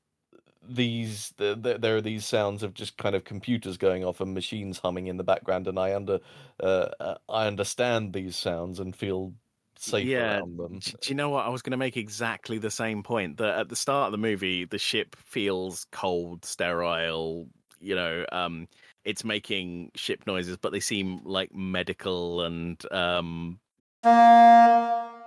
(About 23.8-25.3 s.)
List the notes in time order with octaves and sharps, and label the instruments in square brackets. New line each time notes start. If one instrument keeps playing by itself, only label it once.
[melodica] A#3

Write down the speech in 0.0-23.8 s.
these th- th- there are these sounds of just kind of computers going off and machines humming in the background, and I under uh, uh, I understand these sounds and feel safe Yeah. around them. Do you know what? I was going to make exactly the same point. That at the start of the movie, the ship feels cold, sterile. You know, um, it's making ship noises, but they seem like medical and um,